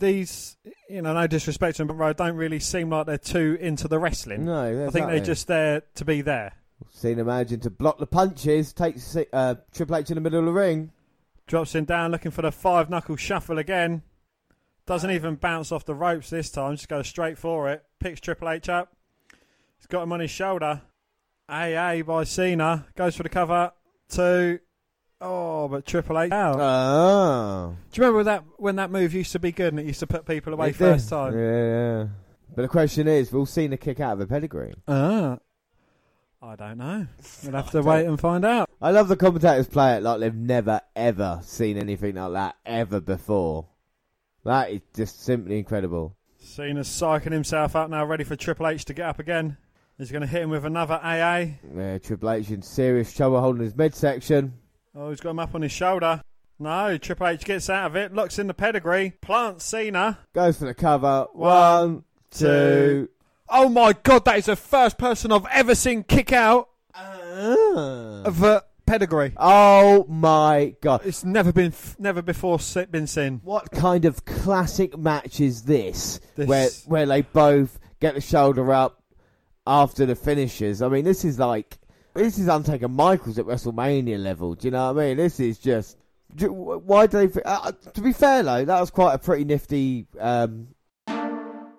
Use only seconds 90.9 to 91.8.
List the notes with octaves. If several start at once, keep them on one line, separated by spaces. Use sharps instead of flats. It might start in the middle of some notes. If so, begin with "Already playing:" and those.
A3 A#3 D4